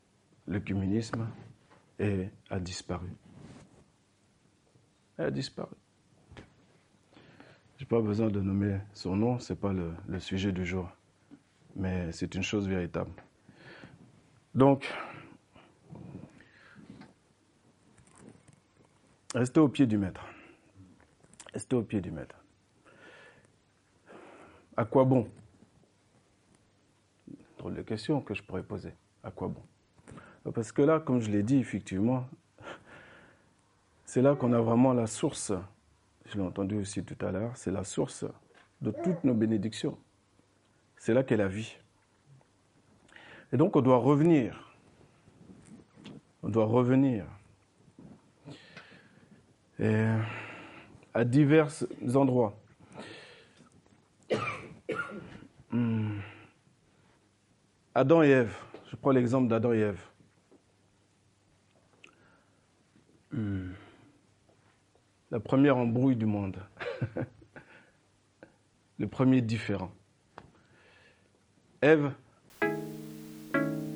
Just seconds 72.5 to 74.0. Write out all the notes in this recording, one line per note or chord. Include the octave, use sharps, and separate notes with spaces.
D#3 A3 D#4 E4 G#4
D#3 A3 C#4 D#4 E4